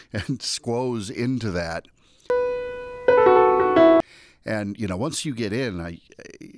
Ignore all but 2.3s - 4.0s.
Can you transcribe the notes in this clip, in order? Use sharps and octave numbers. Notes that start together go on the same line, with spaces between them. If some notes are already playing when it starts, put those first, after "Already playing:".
Already playing: B4
B4
A4
F#4
A4
F#4
E4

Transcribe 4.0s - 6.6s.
And you know, once you get in, I,